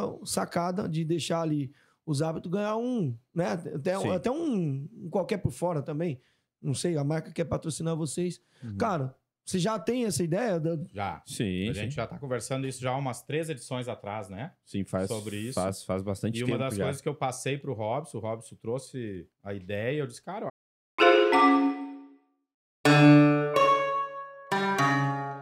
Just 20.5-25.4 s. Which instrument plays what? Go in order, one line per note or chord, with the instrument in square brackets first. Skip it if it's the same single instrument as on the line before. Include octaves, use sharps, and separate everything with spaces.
[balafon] E4 F4 G#4 A4 C5 F5
C#4 F#5 D6
[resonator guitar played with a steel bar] D3
C#5
G3
C#3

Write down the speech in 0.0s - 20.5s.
sacada de deixar ali os hábitos ganhar um, né? Até, Sim. até um, um qualquer por fora também. Não sei, a marca quer patrocinar vocês. Uhum. Cara, você já tem essa ideia? da- Já. Sim, A sim. gente já tá conversando isso já há umas três edições atrás, né? Sim, faz, sobre isso. Faz, faz bastante E tempo uma das já. coisas que eu passei pro Robson, o Robson trouxe a ideia, eu disse, cara, eu